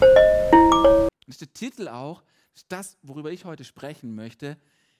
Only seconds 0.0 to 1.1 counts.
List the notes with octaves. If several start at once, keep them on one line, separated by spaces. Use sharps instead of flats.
C5
D#5
E4
D6
C#5